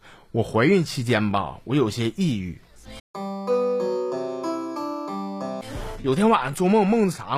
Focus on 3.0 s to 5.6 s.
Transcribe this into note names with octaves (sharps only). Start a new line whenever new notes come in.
G3
B3
F#3
C3
E4
D4
G3
C3